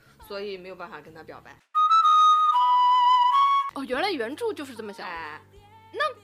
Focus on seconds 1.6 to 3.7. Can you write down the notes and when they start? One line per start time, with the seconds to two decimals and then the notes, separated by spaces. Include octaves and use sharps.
1.75 D#6
1.90 E6
2.03 D#6
2.54 B5
3.33 C#6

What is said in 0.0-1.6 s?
所以没有办法跟他表白。